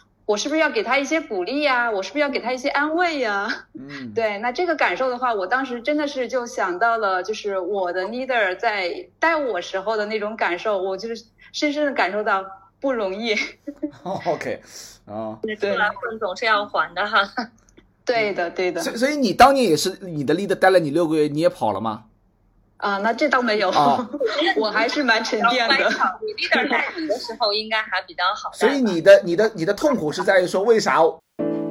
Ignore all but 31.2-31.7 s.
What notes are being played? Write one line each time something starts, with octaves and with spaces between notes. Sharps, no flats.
E3 A3 D4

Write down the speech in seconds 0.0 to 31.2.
我是不是要给他一些鼓励呀？我是不是要给他一些安慰呀？嗯， 对，那这个感受的话，我当时真的是就想到了，就是我的 leader 在带我时候的那种感受，我就是深深的感受到 不容易。OK，啊，对，混总是要还的哈。对的，对的。所所以你当年也是你的 leader 带了你六个月，你也跑了吗？啊，那这倒没有，我还是蛮沉淀的。你 leader 带你的时候应该还比较好。所以你的你的你的痛苦是在于说，为啥